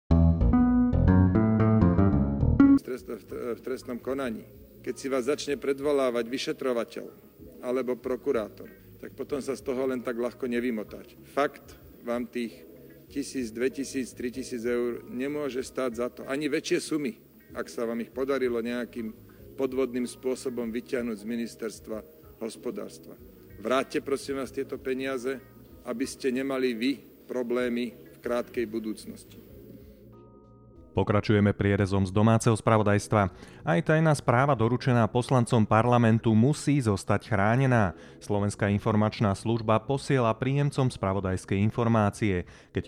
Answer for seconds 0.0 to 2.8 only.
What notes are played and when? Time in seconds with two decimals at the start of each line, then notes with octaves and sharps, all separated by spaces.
0.11 E2
0.41 A#1
0.53 B3
0.93 E1
1.08 F#2
1.35 A2
1.60 A2
1.81 F2
1.98 G2
2.13 C#2
2.41 D#1
2.60 C#4